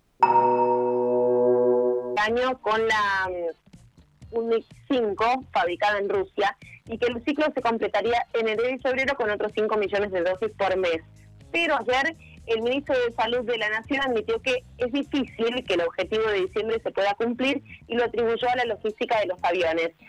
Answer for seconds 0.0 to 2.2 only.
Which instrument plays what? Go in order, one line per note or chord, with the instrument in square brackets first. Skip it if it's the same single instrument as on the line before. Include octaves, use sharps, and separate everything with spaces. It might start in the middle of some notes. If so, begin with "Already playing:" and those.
[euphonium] B2 [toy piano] A#5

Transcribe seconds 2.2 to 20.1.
año con la mm, 5 fabricada en Rusia y que el ciclo se completaría en enero y febrero con otros 5 millones de dosis por mes. Pero ayer el ministro de Salud de la Nación admitió que es difícil que el objetivo de diciembre se pueda cumplir y lo atribuyó a la logística de los aviones.